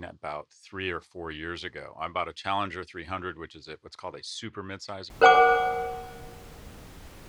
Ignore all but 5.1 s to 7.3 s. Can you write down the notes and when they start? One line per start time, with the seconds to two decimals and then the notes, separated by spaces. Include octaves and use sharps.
5.21 A#4 C5 F#5 G#5 D6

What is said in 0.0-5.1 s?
about three or four years ago. I bought a Challenger 300, which is what's called a super midsize